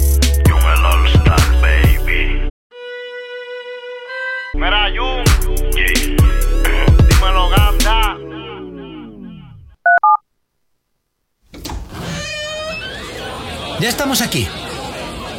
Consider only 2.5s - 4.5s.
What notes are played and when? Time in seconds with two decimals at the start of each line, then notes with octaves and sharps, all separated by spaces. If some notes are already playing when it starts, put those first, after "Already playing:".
2.73 B4
4.08 C5 B5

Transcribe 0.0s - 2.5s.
Jung el All Star Baby.